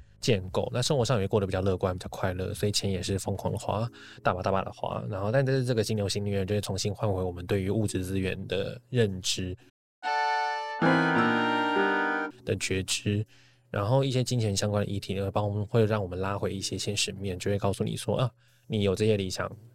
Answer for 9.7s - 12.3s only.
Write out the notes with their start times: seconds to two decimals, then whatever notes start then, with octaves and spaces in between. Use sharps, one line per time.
10.04 A4 D5 F#5
10.82 E3 B3 C4 D#4 A#4 G5 G#5 B5
11.15 A#2 D4 A#5 E6
11.76 G3 B3